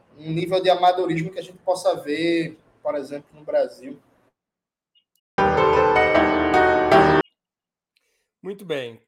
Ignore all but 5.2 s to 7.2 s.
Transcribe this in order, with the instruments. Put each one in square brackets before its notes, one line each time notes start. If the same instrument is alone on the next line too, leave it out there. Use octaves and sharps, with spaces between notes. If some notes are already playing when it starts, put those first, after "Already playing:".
[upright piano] E1 D#2 D#3 G3 G4 B4
A4 C5
B4
A4 C5
D#5 F#5
E1 D#2 D#3 G3 E4 G4
D#4 F#4
E1 D#2 D#3 G3 E4 G4